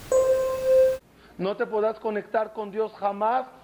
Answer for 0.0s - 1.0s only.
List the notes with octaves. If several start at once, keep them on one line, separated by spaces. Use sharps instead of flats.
C5